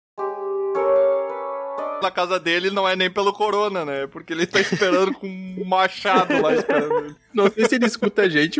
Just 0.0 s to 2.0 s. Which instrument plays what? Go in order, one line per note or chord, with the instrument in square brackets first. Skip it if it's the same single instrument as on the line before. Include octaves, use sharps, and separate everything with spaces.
[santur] G#3 G4
C#4 A4 A#4 C#5
F5
B4
D4 D5 D#5 D6